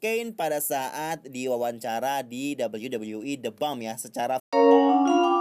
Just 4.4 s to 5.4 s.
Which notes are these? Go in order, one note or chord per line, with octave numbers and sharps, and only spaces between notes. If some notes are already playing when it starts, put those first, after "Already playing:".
C#4 A#4 C#5 F5 A#5
C#4 F#5 G#5
C#4 D4
F4 F5 B5
G5 D6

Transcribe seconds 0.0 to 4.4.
Kane pada saat diwawancara di WWE The Bomb ya secara